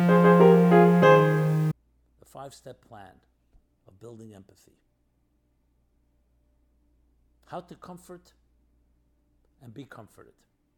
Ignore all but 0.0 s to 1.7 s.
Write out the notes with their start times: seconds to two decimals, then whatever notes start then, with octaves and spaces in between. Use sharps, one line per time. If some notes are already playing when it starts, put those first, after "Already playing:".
Already playing: F3
0.09 G#4 C5
0.24 G#4 C5
0.40 G4 A#4
0.71 F4 G#4
1.02 D#3 G#4 C5